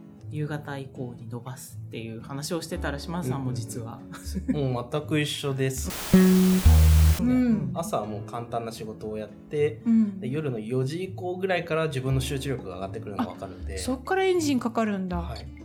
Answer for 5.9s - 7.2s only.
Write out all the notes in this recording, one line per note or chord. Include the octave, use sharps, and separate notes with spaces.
F#3
D#2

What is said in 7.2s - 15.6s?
うね。ん。朝はもう簡単な仕事をやって、うん。で夜の4時以降ぐらいから自分の集中力が上がってくるのがわかるんで。そっからエンジンかかるんだ、はい。